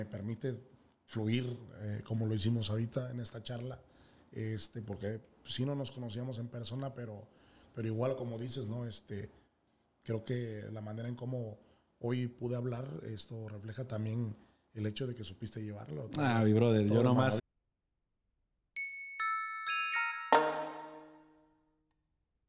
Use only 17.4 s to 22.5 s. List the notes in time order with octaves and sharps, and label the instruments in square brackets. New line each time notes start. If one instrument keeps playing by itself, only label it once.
[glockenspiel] C#7
E6 A6 C#7
E6 G#6 D#7 F7
A#5 F6 A#6 C#7
[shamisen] D#3 D#4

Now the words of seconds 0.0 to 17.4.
permite fluir eh, como lo hicimos ahorita en esta charla, este, porque sí no nos conocíamos en persona, pero, pero igual como dices, ¿no? Este, creo que la manera en cómo hoy pude hablar, esto refleja también el hecho de que supiste llevarlo. Ah, mi brother, yo nomás,